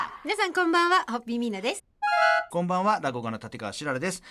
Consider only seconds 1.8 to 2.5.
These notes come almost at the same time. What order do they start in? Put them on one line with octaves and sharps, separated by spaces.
G#5 F6 F5 E5 F#6